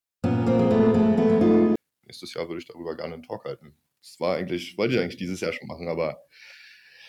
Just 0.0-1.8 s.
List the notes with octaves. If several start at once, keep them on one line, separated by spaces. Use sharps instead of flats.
A#2 B3 C#4
A#3 C4
G#3
A3 B3
G#3 A3 B3
A3 B3
G#3
D#4 F4